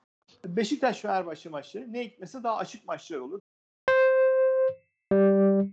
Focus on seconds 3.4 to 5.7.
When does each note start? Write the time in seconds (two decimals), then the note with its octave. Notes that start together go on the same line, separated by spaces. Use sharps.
3.88 C5
5.11 G3